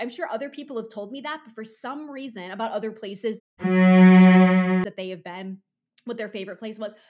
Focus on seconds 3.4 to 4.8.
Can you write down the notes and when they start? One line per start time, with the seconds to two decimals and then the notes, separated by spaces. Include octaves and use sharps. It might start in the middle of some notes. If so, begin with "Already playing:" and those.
3.62 F#3